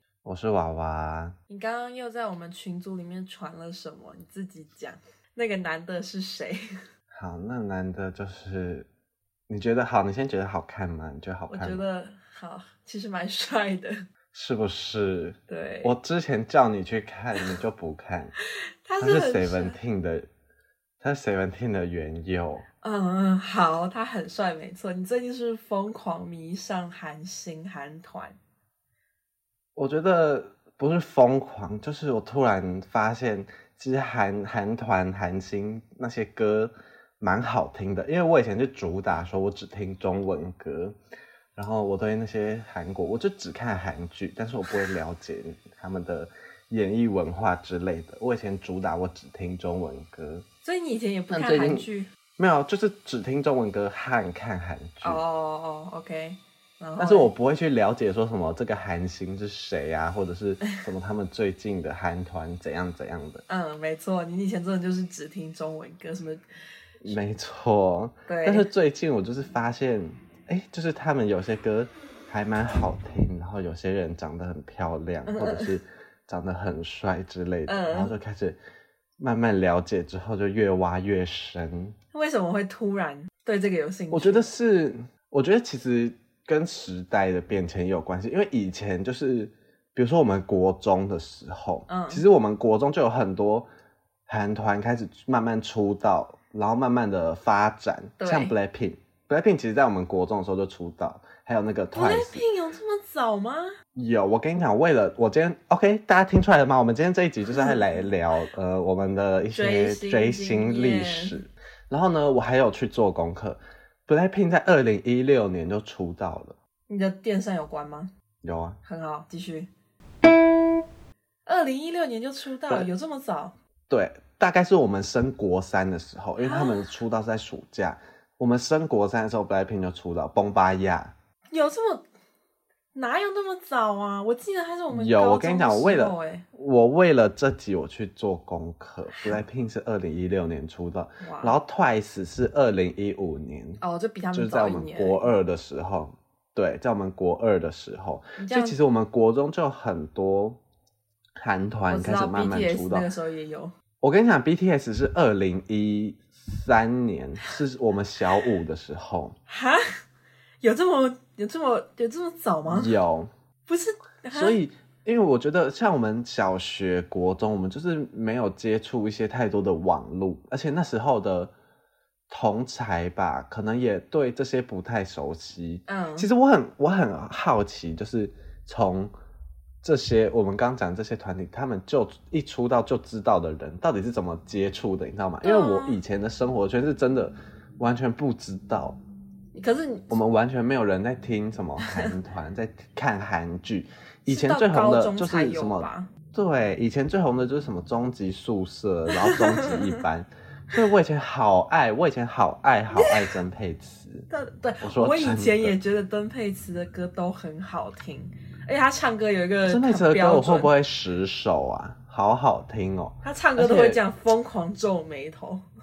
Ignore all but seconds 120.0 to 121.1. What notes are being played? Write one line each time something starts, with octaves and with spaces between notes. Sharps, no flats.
E4